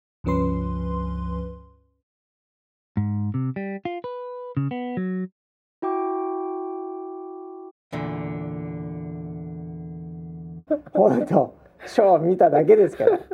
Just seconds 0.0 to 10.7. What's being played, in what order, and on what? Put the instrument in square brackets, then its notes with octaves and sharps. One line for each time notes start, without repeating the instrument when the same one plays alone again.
[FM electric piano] C#2 G2 F3 C#4 B4 C6
[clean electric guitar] G#2
C3
G3
F4
B4
C#3
B3
F#3
[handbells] E4 F#4 G5 D6
[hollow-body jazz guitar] E2 A#2 D3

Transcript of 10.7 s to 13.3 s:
本当。ショー見ただけですけど。